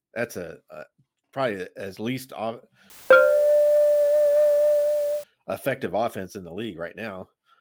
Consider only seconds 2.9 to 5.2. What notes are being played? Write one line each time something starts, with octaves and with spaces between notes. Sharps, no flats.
C5 D5 F6